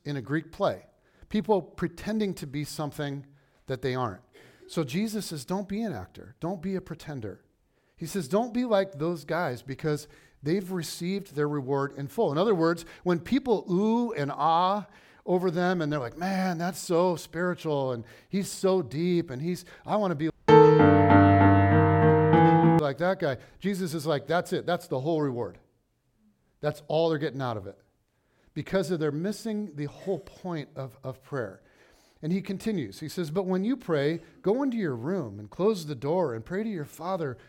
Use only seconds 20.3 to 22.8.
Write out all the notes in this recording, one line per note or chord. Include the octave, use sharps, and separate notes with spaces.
D#3 A4
G2
G2
G2
D#3
D#3
E3
E3